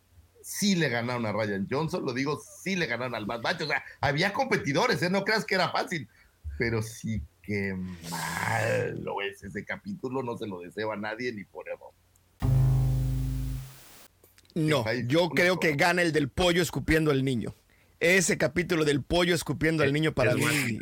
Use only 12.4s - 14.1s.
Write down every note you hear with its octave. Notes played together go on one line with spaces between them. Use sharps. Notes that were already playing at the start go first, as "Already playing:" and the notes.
G#1 C3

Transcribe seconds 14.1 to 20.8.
No, yo creo que gana el del pollo escupiendo al niño. Ese capítulo del pollo escupiendo al niño para mí.